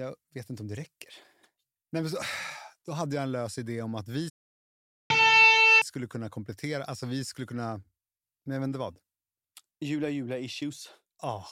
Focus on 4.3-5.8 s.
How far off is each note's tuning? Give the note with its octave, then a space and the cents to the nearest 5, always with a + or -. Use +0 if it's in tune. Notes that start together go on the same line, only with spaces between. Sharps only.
A4 +25